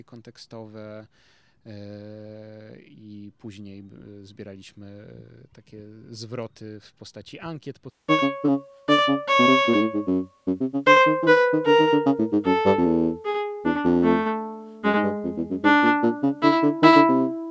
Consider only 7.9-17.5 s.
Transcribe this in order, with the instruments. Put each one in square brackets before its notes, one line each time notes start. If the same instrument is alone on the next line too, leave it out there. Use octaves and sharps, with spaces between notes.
[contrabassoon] D#3 [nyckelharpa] C#5
[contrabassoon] C#3
D3
C#3
[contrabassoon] D3 [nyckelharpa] D5
[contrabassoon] C#3
[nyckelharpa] C#5
[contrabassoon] B2
C3
A#2
G#2
A2
G#2
F#2
F#2
C3
C#3
[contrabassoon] D3 [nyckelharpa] C5
[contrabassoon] D#3
E3
[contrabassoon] D#3 [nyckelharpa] B4
[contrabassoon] D#3
[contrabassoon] D3 [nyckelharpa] A#4
[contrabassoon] D#3
D3
C#3
A2
G#2
[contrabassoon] F#2 [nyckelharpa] A4
[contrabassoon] G2
F2
E2
[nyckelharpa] G#4
[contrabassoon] E2 [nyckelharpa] D4
[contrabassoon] F2
[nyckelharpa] A3
[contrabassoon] F#2 [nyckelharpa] G#3
[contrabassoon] G#2
G2
F2
E2
F#2
[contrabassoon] G#2 [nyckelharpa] D4
[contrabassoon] A#2
A#2
C#3
[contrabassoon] D3 [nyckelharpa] E4
[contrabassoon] D3
[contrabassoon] D#3 [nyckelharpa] E4
[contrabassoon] D3
C3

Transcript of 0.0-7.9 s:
kontekstowe, e, i później e, zbieraliśmy takie zwroty w postaci ankiet po